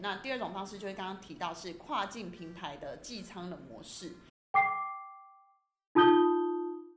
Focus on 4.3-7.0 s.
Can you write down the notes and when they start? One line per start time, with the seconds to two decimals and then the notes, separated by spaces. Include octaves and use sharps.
4.54 G5 D6 C7
5.95 D#4 F4 A5 D#6 G6 G7